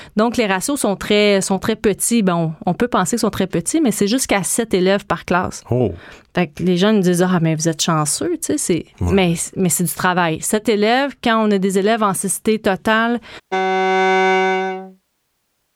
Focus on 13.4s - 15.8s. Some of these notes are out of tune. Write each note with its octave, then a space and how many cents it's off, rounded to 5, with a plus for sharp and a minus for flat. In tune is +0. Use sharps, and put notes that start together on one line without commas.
F#3 +35